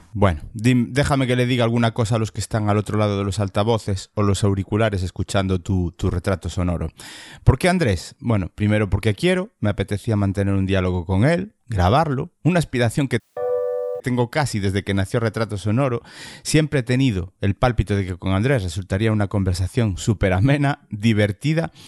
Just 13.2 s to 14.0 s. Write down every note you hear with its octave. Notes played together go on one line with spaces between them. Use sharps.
B4 D5 F#5